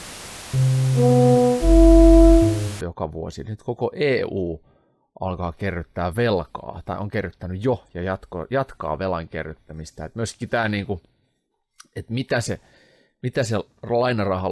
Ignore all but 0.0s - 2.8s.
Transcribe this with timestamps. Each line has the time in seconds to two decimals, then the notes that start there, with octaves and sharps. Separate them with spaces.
0.53 C3
0.96 B3
1.61 F#1 E4
2.41 G#2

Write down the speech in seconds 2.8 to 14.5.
joka vuosi. Nyt koko EU alkaa kerryttää velkaa, tai on kerryttänyt jo ja jatko, jatkaa velan kerryttämistä. Et myöskin tämä, niinku, että mitä se, mitä se lainaraha